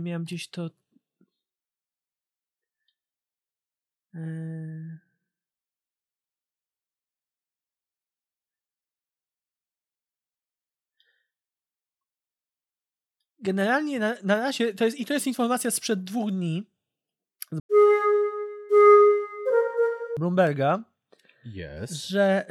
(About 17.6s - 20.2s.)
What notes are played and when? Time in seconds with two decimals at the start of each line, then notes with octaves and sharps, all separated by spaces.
17.71 G#4
18.70 G#4
19.46 C5
19.51 A#4
19.77 A#4